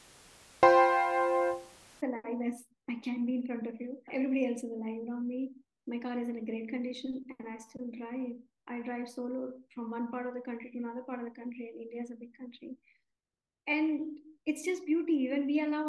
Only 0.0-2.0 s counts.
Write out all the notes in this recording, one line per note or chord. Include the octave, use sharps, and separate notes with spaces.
F4 C5 G5 B5 C6